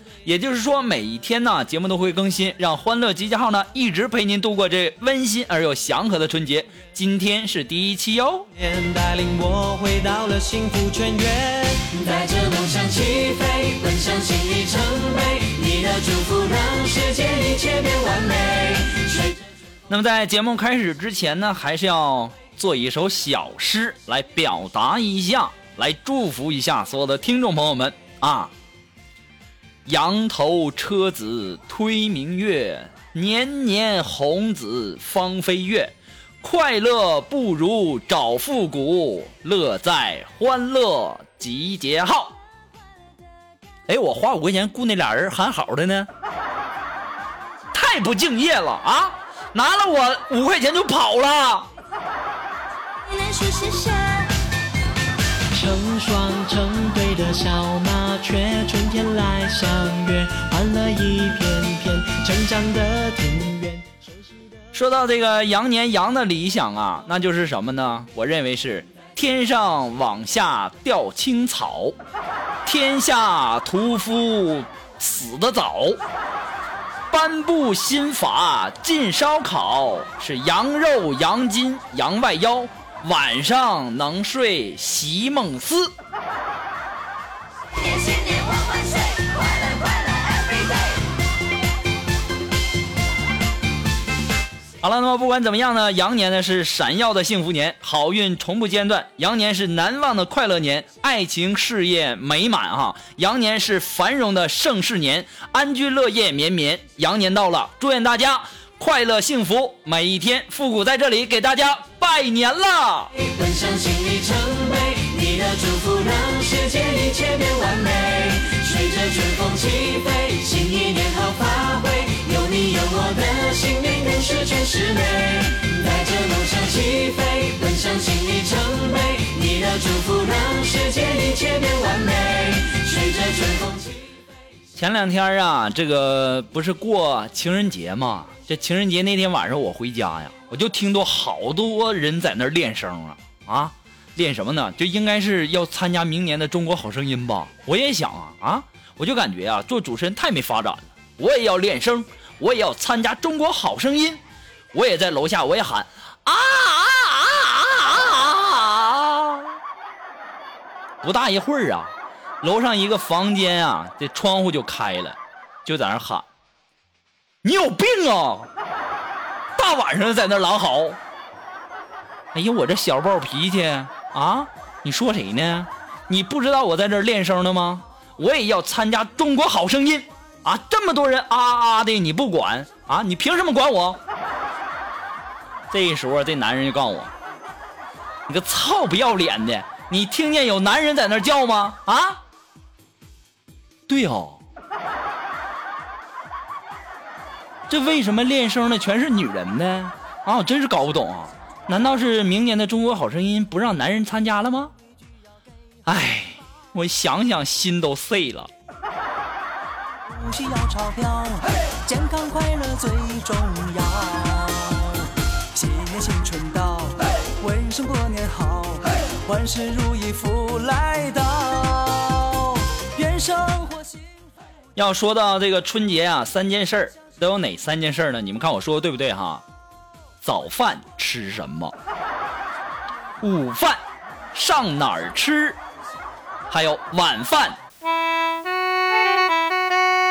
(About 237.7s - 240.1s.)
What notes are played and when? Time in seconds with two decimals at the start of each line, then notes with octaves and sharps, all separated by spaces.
237.84 E4
238.45 F#4
238.92 A4
239.04 G4
239.16 F#4
239.28 E4
239.50 F#4
239.70 F#4